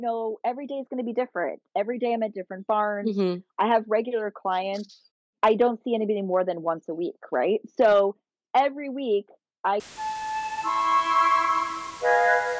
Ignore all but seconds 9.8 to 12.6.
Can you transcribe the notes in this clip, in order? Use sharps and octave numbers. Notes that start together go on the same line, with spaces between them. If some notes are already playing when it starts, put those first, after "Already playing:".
A5
E4 C6 C#6 E6
G#4 B4 D#5 F5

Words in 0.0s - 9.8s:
know, every day is going to be different. Every day I'm at different barns. Mm-hmm. I have regular clients. I don't see anybody more than once a week, right? So every week I